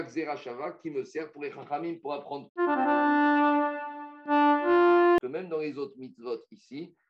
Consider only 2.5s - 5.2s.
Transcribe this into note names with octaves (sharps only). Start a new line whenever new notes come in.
F4
D4
C4
D4
D4
F4